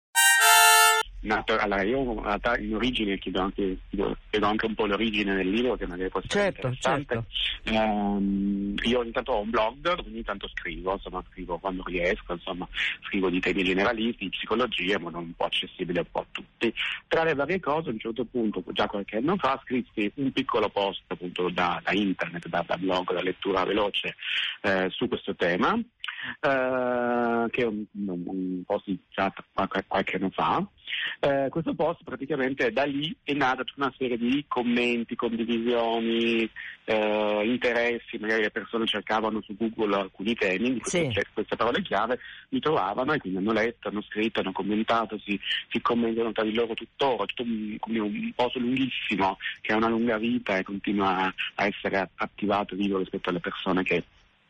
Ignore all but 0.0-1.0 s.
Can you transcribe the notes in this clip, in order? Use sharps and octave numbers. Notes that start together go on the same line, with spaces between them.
G5 A#5
A4 F5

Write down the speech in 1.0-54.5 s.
nato, allora io in realtà in origine chiedo anche, chiedo, anche un po' l'origine del libro che magari può essere certo, certo. Um, io ogni tanto ho un blog, ogni tanto scrivo, insomma scrivo quando riesco, insomma scrivo di temi generalisti, di psicologia, ma non un po' accessibile un po' a tutti. Tra le varie cose a un certo punto, già qualche anno fa, scrissi un piccolo post appunto da, da internet, da, da, blog, da lettura veloce eh, su questo tema. Uh, che è un, un, un post iniziato qualche, qualche anno fa, eh, questo post praticamente da lì è nata tutta una serie di commenti, condivisioni, eh, interessi, magari le persone cercavano su Google alcuni temi, di queste, sì. queste parole chiave, li trovavano e quindi hanno letto, hanno scritto, hanno commentato, si, si commentano tra di loro tuttora, tutto un, un post lunghissimo che ha una lunga vita e continua a essere attivato vivo rispetto alle persone che